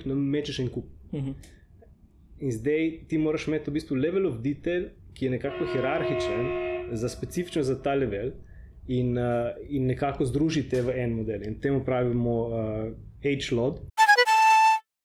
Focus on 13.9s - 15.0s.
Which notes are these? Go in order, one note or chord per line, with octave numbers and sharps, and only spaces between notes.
A5
G#5
B4
A5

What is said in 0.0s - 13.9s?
mečeš en kup. Uh -huh. In zdaj ti moraš imeti v bistvu level of detail, ki je nekako hierarhičen, za specifično za ta level. In, uh, in nekako združite v en model. In temu pravimo uh, H-load.